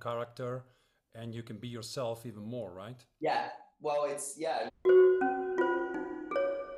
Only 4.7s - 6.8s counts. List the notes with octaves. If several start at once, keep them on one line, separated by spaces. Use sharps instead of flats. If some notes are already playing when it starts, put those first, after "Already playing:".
F#4 C5
C#4
F4 C5
D#4
G#4 C#5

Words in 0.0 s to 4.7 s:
character and you can be yourself even more, right? Yeah. Well, it's yeah.